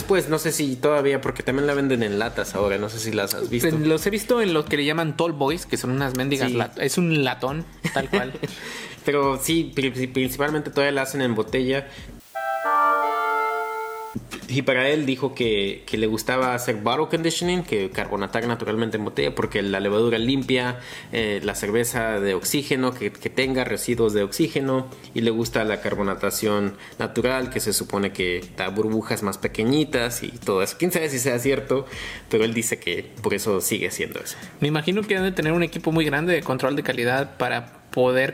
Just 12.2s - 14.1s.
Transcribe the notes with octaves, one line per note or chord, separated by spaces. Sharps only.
E5 G5
D4 A#4 D5
A4 F5
A4